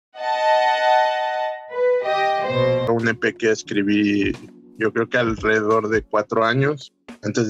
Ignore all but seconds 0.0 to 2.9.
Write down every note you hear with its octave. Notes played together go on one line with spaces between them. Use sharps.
D#5 F#5 A5
B4
G4 D#5 G5
A#1 B2 C5